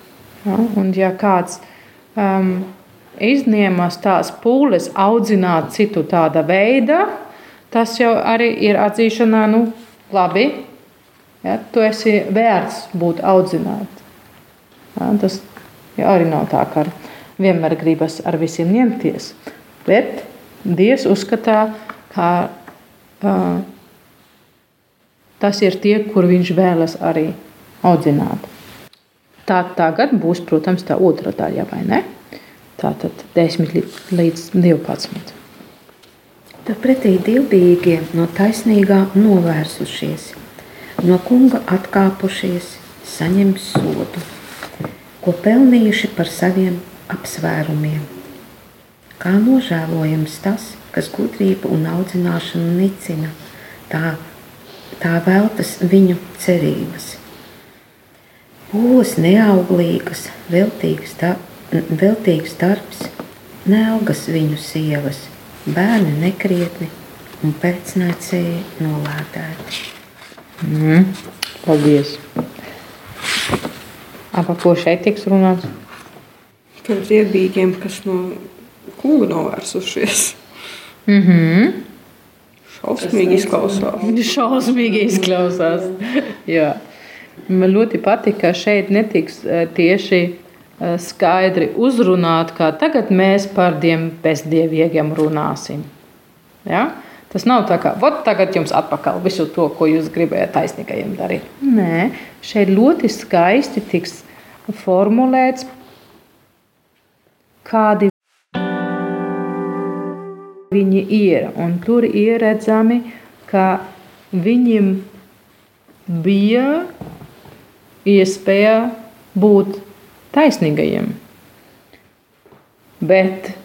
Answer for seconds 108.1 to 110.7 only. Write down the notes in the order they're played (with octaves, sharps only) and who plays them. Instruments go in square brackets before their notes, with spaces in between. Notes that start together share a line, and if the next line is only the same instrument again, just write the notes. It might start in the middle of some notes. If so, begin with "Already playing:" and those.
[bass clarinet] F3 [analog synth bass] F#3 [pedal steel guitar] B3 D4 [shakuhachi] G4